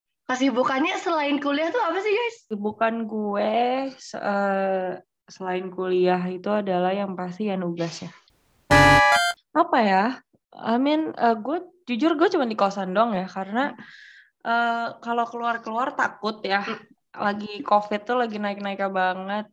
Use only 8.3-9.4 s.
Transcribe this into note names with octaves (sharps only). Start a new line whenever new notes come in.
G1 C#3 D4 D5 G#5 B5
F5 G6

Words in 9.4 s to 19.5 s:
Apa ya? I mean uh, gue jujur gue cuma di kosan dong ya karena uh, kalau keluar-keluar takut ya. Lagi COVID tuh lagi naik-naik banget.